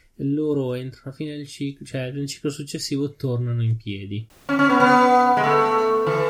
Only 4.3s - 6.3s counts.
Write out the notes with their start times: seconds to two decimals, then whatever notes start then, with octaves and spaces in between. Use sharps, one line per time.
4.49 C#4
4.59 C#4
4.69 B3
4.80 B3
5.37 G#3
5.43 A3
6.07 E3